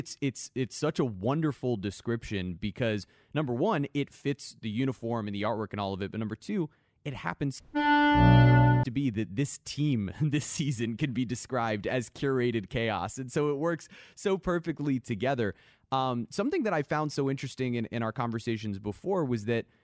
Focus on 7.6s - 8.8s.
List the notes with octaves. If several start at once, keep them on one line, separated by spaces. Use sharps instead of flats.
D4
B1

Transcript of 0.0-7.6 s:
it's it's it's such a wonderful description because number one, it fits the uniform and the artwork and all of it, but number two, it happens